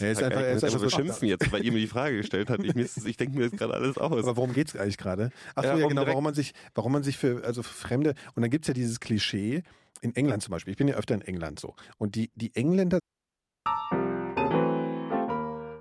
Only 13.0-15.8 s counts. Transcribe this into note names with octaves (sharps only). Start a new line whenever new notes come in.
A5 A#5 D6 E6
C2 F3 G3
D#1 C2 F#2 G#4 A5 D#7
E3 F#3 A3 C4 B4
A3 C4 F4 G4 A4
D#2 A#3 A#4 B5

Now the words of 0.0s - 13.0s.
er ist einfach, er ist einfach so, schimpfen jetzt, weil ihr mir die Frage gestellt habt. Ich, ich denke mir jetzt gerade alles aus. Aber worum geht's eigentlich gerade? Ach so, Ja, ja, genau, warum man sich, warum man sich für, also für Fremde, und dann gibt's ja dieses Klischee, in England zum Beispiel, ich bin ja öfter in England so, und die, die Engländer